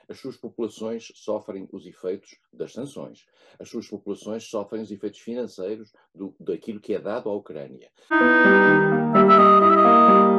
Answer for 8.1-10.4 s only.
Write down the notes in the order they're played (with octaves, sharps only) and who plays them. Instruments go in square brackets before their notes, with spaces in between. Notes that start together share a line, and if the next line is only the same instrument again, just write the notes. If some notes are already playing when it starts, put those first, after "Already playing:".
Already playing: [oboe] D#4 [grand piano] E4
[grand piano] B3
G3
D#3
A#3
[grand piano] G3 [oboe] E5
[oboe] E5
[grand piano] G3 [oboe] D#5
[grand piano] E4 [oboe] D#5
[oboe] E5
D#5
[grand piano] A#3
G3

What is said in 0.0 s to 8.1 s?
As suas populações sofrem os efeitos das sanções. As suas populações sofrem os efeitos financeiros do, daquilo que é dado à Ucrânia.